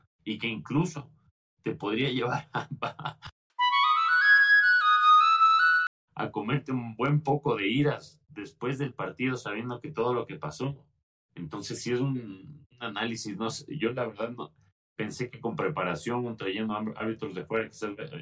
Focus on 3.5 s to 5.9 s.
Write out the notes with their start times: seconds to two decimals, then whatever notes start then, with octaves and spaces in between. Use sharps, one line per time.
3.59 B5
3.71 C#6
3.84 D#6
3.95 E6
4.09 F#6
4.21 G#6
4.41 G#6
4.62 F#6
4.81 D#6
5.00 D#6
5.21 E6
5.40 E6
5.59 F#6